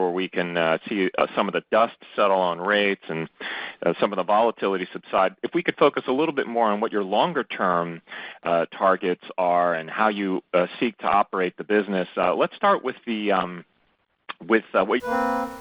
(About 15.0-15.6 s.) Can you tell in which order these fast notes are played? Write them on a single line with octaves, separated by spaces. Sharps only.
B4 A#3 C4